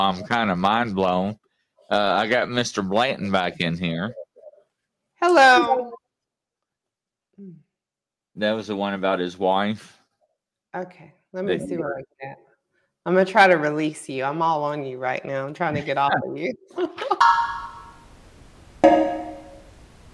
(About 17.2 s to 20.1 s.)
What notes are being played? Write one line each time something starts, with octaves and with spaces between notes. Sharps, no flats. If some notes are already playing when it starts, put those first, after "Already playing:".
A#5 C6 C#6 E6 F6 G#6
D#4 C#5 D#5 F5